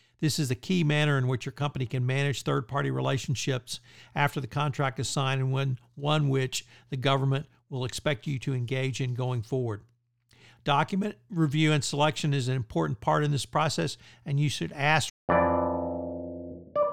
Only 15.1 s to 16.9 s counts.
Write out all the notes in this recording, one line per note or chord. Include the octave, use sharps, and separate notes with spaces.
F2 E3 D5
D5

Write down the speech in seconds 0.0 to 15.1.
This is the key manner in which your company can manage third party relationships after the contract is signed and when, one which the government will expect you to engage in going forward. Document review and selection is an important part in this process, and you should ask